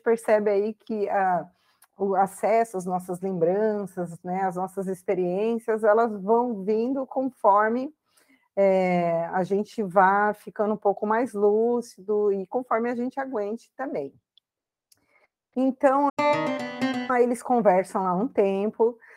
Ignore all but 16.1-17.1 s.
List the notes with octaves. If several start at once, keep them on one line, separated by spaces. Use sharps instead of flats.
D4
D#3
C4
B3
C4
B3